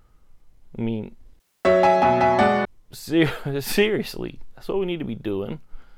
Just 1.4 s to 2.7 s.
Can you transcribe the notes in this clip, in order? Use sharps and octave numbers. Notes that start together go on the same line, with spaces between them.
F#3 C#5 E5
E5 G#5
B2 E5 G#5
E5 G#5
G#3 D5 F#5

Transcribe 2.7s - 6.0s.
ser- seriously, that's what we need to be doing.